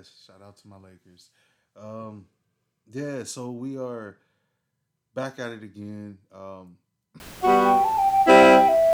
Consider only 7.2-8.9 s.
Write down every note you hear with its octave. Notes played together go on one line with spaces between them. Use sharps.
G3 B3 F#4 F#5
G5
A5
G5
G5
G3 C4 E4 G5
F#5
G5
E5